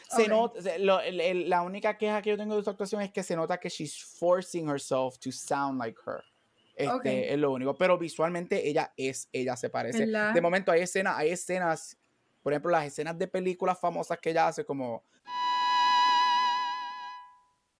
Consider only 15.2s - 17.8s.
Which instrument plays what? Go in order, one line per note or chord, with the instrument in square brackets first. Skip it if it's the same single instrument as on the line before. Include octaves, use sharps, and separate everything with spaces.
[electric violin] G#5 B5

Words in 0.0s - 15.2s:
Se nota, la única queja que yo tengo de su actuación es que se nota que she's forcing herself to sound like her. Este, Es lo único. Pero visualmente ella es, ella se parece. De momento hay escenas, hay escenas, por ejemplo, las escenas de películas famosas que ella hace como